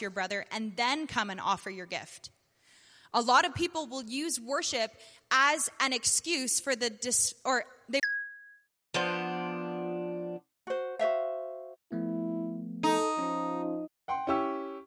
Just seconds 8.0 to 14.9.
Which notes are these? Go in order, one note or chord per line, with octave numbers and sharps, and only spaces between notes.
G#6
F3 B3 D4 C5
F#4 C5
F#4 C5 E5 F5
F3 A3 B3 E4
D#4 A4
F3 C#4 F4
F#5 G5 C6
C#4 E4 G4 C#6 E6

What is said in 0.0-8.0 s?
your brother and then come and offer your gift. A lot of people will use worship as an excuse for the dis, or they